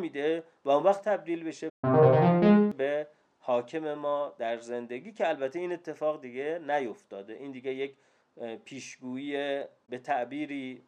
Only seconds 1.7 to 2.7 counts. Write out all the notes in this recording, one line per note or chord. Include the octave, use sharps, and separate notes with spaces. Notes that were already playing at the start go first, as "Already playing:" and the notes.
C3
D#3
C3
D#3
F3
G#3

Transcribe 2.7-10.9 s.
به حاکم ما در زندگی که البته این اتفاق دیگه نیفتاده. این دیگه یک پیشگویی به تعبیری